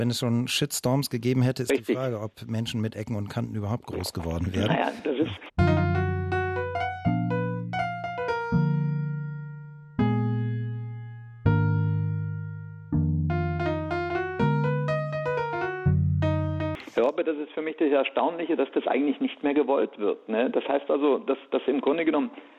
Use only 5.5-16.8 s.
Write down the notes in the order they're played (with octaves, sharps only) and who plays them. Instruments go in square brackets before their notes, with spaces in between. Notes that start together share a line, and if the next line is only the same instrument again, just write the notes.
[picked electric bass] F#2 D3 F3 [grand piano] F4
[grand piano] D#4
F4
F#4
F#4
B4
F5
F#5
[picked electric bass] A#2 F3 B3 D4 [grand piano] F5
[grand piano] B4
F#5
F5
F5
B4
A#4
[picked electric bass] D3 F3 A#3
[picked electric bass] A#2 G#3 B3 [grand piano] G#4
[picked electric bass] G#2 D#3 A#3 D4 [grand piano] A#4
[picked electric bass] F2 D#3 A#3 D4
[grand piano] F4
F4
D#4
F4
F4
F#4
[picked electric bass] D3 G#3 B3 [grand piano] A#4
[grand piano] B4
D#5
D#5
B4
A#4
F4
F#4
[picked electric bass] F#2 D3 F#3
[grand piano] D#4
D#4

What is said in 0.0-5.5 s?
Wenn es schon Shitstorms gegeben hätte, ist Richtig. die Frage, ob Menschen mit Ecken und Kanten überhaupt groß geworden wären. Naja, das ist,